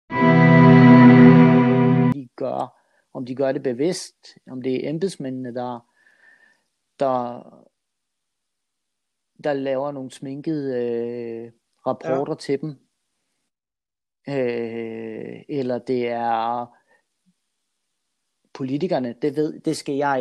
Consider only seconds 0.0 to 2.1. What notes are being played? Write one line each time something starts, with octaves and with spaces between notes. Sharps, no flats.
C3 E3 B3 E4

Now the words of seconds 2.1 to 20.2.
de gør. Om de gør det bevidst, om det er embedsmændene, der, der, der laver nogle sminkede øh, rapporter ja. til dem, øh, eller det er politikerne, det, ved, det skal jeg